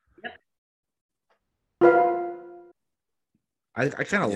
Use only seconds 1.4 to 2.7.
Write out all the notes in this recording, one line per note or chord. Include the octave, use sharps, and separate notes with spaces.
F4 B4 F5